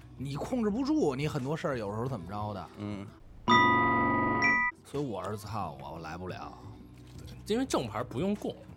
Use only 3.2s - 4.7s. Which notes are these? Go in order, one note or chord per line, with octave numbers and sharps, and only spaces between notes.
F#1 A#2 B5 D#6 B6
B6 D7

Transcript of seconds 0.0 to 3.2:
你控制不住你很多事儿，有时候怎么着的，嗯。